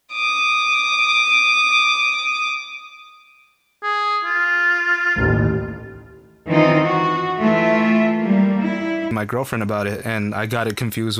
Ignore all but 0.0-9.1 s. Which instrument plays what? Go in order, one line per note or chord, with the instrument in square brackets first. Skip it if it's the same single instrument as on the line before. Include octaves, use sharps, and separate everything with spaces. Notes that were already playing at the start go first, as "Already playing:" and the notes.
[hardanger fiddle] D6 D#6
[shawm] G#4
F4
[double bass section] A1 D#2
[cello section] D#3 E3 C4 D#4 F4
F#4
E3 A3 F4 E5
G3 A#3
E4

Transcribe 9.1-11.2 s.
my girlfriend about it, and I got it confused